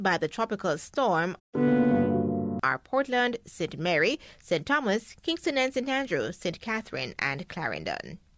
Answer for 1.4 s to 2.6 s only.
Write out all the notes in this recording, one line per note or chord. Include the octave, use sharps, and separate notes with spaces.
B2 D3 B3
A#2 C#3
A#2 C#3
G2 B2
B2 D3
F#3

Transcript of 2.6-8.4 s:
are Portland, St. Mary, St. Thomas, Kingston and St. Andrew, St. Catherine, and Clarendon.